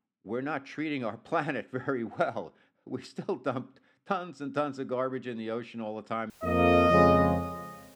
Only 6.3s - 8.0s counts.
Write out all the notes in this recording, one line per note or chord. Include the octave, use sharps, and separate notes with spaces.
F2 F3 A#3 D#5
F2 C#3 G#3